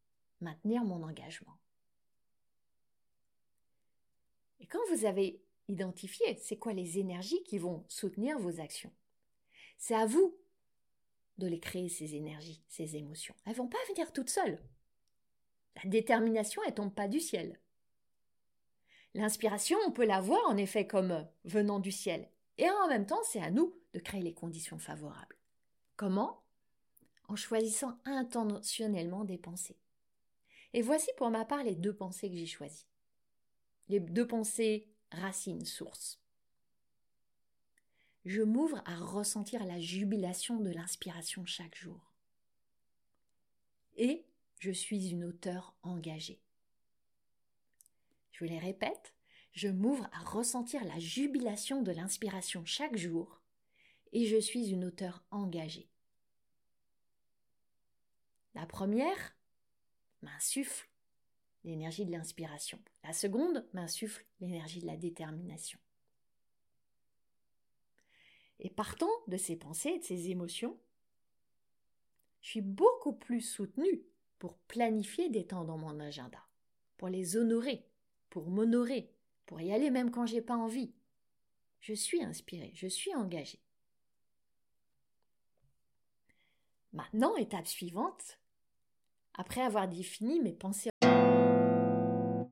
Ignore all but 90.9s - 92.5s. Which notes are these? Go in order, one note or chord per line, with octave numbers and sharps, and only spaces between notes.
A2 F3 B3